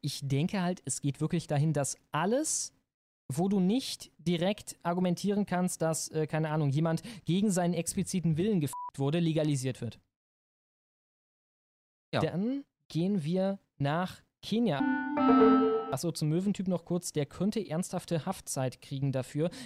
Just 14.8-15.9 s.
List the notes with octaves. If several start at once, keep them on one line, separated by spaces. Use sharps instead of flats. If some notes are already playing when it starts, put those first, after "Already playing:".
Already playing: C4 D4
C4 D4
A#3
A3